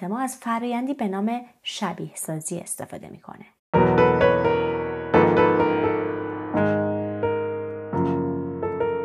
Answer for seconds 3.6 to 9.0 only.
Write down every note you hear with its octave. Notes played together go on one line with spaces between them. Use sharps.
E2 B2 F#3 B3 A#4
A4 B4
B4 C#5
A#4
G#1 G#2 F3 A#3 A4 B4
A4 B4
A#4
A4
G#2 D#3 G#3
A#4
F#2 C#3 F3 A#3
A4
A#4